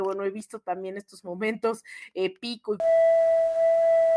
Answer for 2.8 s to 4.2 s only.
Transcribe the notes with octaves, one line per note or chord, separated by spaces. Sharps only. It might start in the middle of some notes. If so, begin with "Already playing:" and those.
Already playing: E5
E5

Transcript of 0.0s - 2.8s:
bueno, he visto también estos momentos eh, pico y